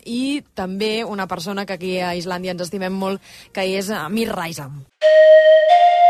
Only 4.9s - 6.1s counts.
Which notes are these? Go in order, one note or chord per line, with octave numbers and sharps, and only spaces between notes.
D#5
F5